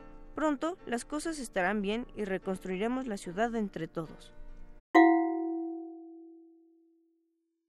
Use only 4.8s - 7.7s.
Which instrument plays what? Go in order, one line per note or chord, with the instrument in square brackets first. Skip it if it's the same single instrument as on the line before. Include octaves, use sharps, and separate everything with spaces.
[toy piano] E4 F#4 F5 F#5